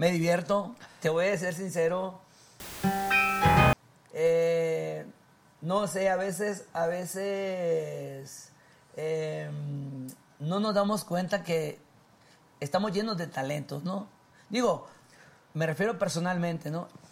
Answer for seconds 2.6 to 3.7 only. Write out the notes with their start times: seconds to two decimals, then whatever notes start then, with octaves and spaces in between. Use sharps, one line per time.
2.83 G3
3.10 E6 G6 A#6 D7 D#7
3.41 E1 B4 G#5
3.57 C2 A3 D#5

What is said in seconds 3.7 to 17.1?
Eh, no sé, a veces, a veces eh, no nos damos cuenta que estamos llenos de talentos, ¿no? Digo, me refiero personalmente, ¿no?